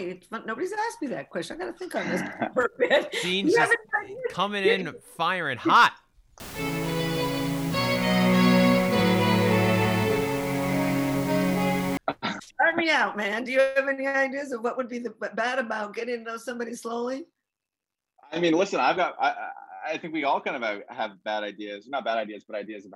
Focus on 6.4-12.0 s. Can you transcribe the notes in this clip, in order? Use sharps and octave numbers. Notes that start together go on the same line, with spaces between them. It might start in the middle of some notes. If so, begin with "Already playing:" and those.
C#3 E3 A4
B4
B2 F#3 C#5
D#5
C#5
A2 F#3 B4
B4
A4
C#3 F#3
D#4
C#3 F#3 D#4
G#4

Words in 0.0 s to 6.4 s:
It's fun. Nobody's asked me that question. I got to think on this for a bit. Dean's coming in firing hot.